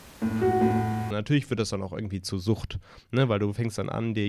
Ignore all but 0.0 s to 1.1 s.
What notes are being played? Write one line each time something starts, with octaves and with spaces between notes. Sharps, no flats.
A2
F#4
A2